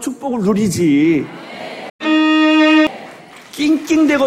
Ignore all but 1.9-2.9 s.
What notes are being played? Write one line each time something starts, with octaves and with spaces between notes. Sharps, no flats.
D#4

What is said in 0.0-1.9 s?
축복을 누리지.